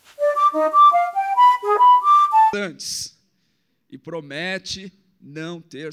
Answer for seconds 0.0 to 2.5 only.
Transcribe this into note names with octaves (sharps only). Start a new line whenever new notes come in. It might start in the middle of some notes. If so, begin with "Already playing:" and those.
D5
D6
D#4
D6
F5
G5
B5
G#4
B5
D6
A5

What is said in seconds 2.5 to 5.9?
antes e promete não ter